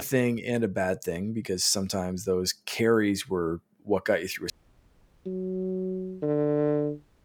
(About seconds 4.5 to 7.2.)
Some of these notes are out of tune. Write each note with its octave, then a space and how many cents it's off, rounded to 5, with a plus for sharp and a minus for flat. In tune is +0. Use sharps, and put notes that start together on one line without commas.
F#3 +10
D3 +15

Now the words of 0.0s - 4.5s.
thing and a bad thing because sometimes those carries were what got you through a